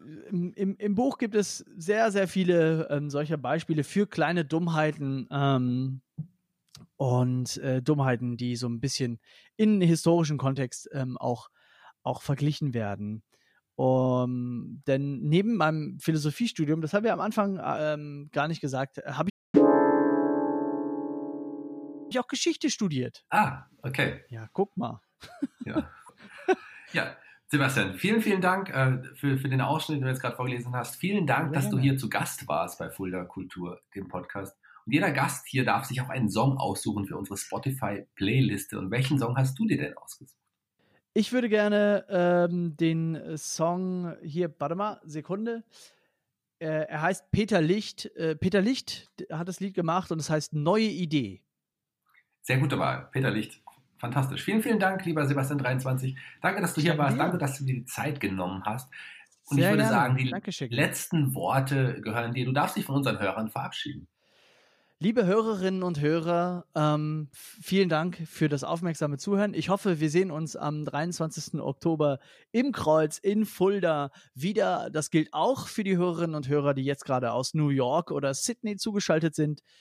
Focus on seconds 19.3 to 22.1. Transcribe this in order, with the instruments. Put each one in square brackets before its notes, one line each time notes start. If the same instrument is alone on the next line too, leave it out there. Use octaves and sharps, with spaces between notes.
[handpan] C#4 D4 E4 G#4 A4 C5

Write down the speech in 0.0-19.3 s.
im, im, im Buch gibt es sehr, sehr viele ähm, solcher Beispiele für kleine Dummheiten ähm, und äh, Dummheiten, die so ein bisschen in historischen Kontext ähm, auch, auch verglichen werden. Um, denn neben meinem Philosophiestudium, das habe ich am Anfang ähm, gar nicht gesagt, habe